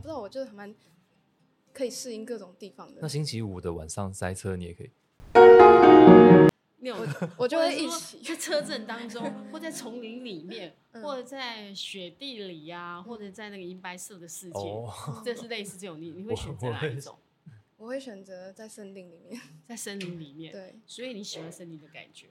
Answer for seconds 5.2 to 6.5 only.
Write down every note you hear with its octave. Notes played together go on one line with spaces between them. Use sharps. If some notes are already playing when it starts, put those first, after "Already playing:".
F#4 A#4
F4 G#4
D#4 F#4
F#3 A#3
D#3 F#3